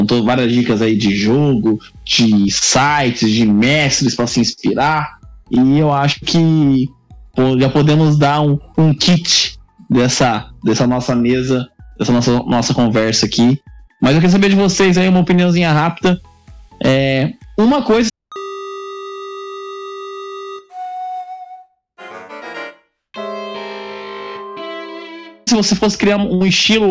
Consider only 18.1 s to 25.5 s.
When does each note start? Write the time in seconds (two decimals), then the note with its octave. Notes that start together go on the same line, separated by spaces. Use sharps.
18.32 G4 D#6
20.71 F#5
21.98 F#3 G#3 C4 F4
22.10 F#2 A2
22.29 A3 B3 C#4 D4
22.42 E2 E3 F3 A#3 D#4 A#4
22.55 E3 G#3 C#4 D4 F4 A#4
23.16 G#3 G4 C5 C#5 E5
23.55 G#4 A#4
24.58 E4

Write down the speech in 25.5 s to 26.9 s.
se você fosse criar um estilo